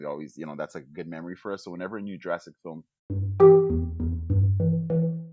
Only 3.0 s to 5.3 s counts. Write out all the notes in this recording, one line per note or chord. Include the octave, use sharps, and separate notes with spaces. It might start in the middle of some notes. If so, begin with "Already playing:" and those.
G2
E3 G4 G5
E2
E2
G2
E3
E3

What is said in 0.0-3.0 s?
we always, you know, that's like a good memory for us. So whenever a new Jurassic film